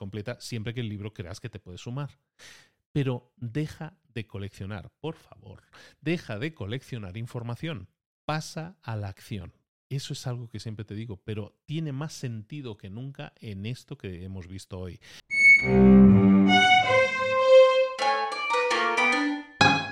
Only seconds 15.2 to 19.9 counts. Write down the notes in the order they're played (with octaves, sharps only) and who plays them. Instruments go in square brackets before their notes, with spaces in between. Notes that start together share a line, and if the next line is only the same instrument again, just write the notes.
[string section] C#7
C2
G2
F#5
C5
C5
[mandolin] A3 C#5 G#5
D5
B4 A#5
A3 A#3 F4
B3 G5 B5
D4
[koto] G#5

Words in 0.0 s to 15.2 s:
completa, siempre que el libro creas que te puede sumar. Pero deja de coleccionar, por favor, deja de coleccionar información. Pasa a la acción. Eso es algo que siempre te digo, pero tiene más sentido que nunca en esto que hemos visto hoy.